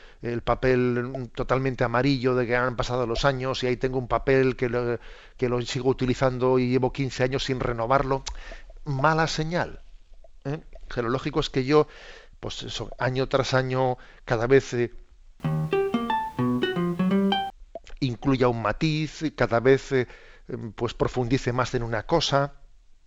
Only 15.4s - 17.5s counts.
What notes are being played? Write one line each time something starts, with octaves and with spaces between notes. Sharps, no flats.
D#2
G4
A#3
A5
B2
F#4
F3
F#3
G3
G5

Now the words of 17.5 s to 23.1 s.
incluya un matiz, cada vez eh, pues profundice más en una cosa.